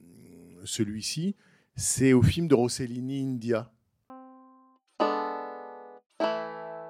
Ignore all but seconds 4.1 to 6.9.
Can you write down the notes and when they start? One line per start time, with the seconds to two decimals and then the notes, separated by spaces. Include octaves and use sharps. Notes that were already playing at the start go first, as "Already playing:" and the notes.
Already playing: C4
5.00 G#3 B3 D4 A4
6.20 E3 A3 E4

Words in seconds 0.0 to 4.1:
celui-ci, c'est au film de Rossellini India.